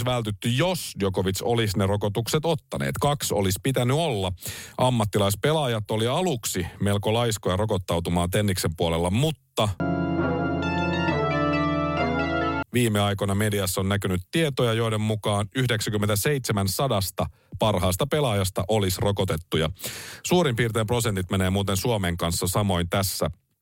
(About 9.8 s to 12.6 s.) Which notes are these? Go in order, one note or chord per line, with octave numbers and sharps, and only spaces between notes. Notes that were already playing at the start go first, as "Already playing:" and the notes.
Already playing: F2 C#3 E3 F5
F2 C#3 E3
A5
A5
A#5
E2 D3 E5
D5
E5
E2 C#3 E3 F5
E5
A4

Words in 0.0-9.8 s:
vältytty, jos Djokovic olisi ne rokotukset ottaneet. Kaksi olisi pitänyt olla. Ammattilaispelaajat oli aluksi melko laiskoja rokottautumaan Tenniksen puolella, mutta